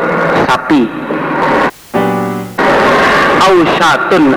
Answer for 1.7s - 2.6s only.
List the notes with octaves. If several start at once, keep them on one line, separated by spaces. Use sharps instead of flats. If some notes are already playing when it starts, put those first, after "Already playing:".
A#2 F#3 B3 D4 G4